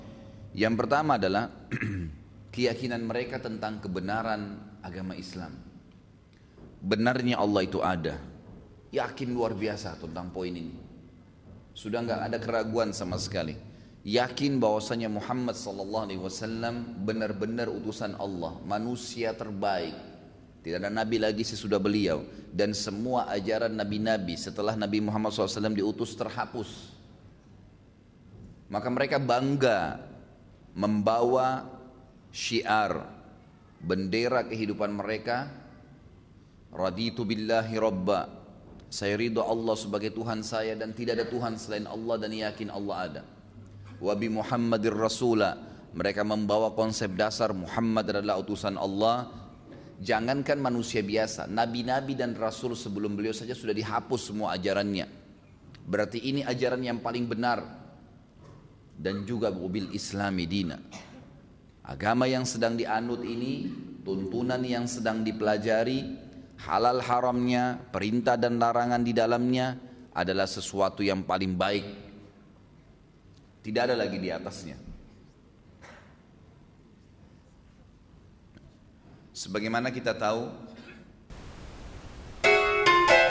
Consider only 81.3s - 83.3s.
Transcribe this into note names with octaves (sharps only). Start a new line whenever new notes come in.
F#4 G#4 E5
F4
C5 E5 F#5 G#5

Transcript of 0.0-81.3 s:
Yang pertama adalah keyakinan mereka tentang kebenaran agama Islam. Benarnya Allah itu ada. Yakin luar biasa tentang poin ini. Sudah nggak ada keraguan sama sekali. Yakin bahwasanya Muhammad sallallahu alaihi wasallam benar-benar utusan Allah, manusia terbaik. Tidak ada nabi lagi sesudah beliau. Dan semua ajaran nabi-nabi setelah Nabi Muhammad SAW diutus terhapus. Maka mereka bangga membawa syiar bendera kehidupan mereka. Raditu billahi rabba. Saya ridho Allah sebagai Tuhan saya dan tidak ada Tuhan selain Allah dan yakin Allah ada. Wabi Muhammadir Rasula. Mereka membawa konsep dasar Muhammad adalah utusan Allah jangankan manusia biasa nabi-nabi dan rasul sebelum beliau saja sudah dihapus semua ajarannya berarti ini ajaran yang paling benar dan juga mobil islami dina Agama yang sedang dianut ini, tuntunan yang sedang dipelajari, halal haramnya, perintah dan larangan di dalamnya adalah sesuatu yang paling baik. Tidak ada lagi di atasnya. Sebagaimana kita tahu